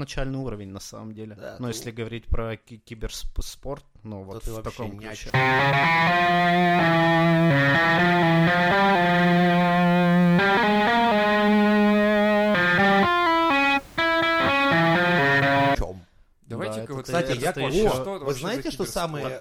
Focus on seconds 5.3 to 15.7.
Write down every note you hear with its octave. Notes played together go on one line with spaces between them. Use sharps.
C3
C#3
C#3
E3
F3
E3
C#3
E3
F3
E3
F3
G3
F3
G3
A#3
G#3
A#3
G#3
F3
G3
F4
E4
C#4
E4
E4
C4
C#4
E3
F3
C#3
C#3